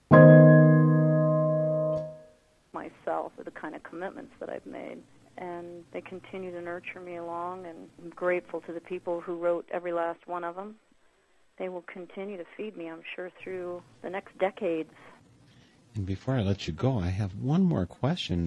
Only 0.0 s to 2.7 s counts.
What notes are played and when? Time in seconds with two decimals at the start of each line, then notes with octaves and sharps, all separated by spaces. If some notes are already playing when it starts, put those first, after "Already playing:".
0.11 D#3 B3 C5 D#5 C6 G#6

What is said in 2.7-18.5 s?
myself of the kind of commitments that I've made. And they continue to nurture me along, and I'm grateful to the people who wrote every last one of them. They will continue to feed me, I'm sure, through the next decades. And before I let you go, I have one more question.